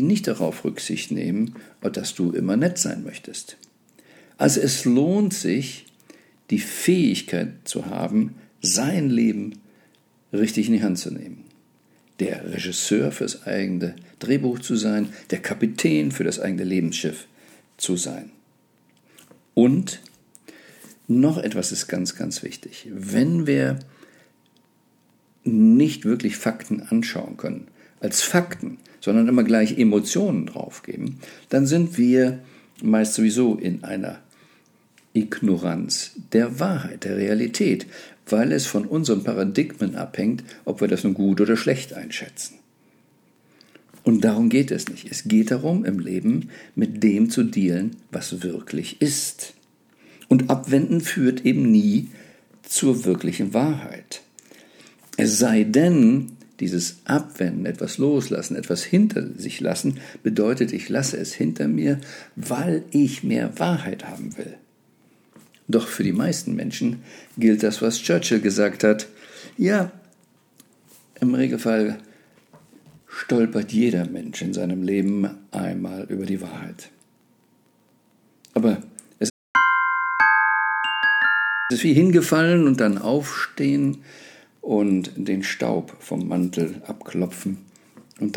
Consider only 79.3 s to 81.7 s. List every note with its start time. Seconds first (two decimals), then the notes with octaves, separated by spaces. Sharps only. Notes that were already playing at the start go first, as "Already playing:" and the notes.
79.55 B5 C6 F6 G6 C7
80.20 A5 D#6 G6 G#6 C#7
80.84 F7
81.03 G#6
81.22 F6 A6